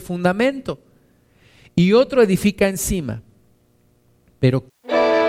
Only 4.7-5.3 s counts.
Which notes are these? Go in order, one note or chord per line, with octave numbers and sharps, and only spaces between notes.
B3 E4 A4 D5